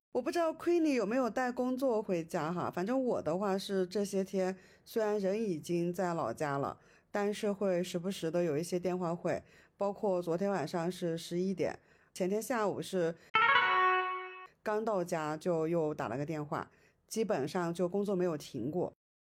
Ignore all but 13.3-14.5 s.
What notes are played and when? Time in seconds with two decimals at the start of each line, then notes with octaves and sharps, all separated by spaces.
13.35 A4
13.42 A#4
13.48 C#5
13.55 B4
13.62 F#4